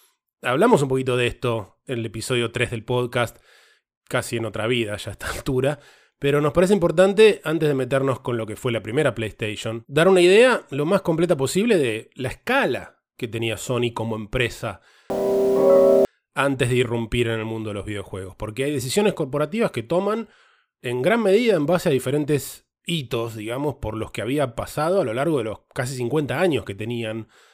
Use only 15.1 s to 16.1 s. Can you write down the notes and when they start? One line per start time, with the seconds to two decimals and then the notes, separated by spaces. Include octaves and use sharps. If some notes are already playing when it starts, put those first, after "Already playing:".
Already playing: C3 D#3 G3 A#3 B4
15.55 C3 D#3 G3 A#3 C#5
15.69 E5
15.75 D#5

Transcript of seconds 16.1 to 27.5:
antes de irrumpir en el mundo de los videojuegos, porque hay decisiones corporativas que toman en gran medida en base a diferentes hitos, digamos, por los que había pasado a lo largo de los casi 50 años que tenían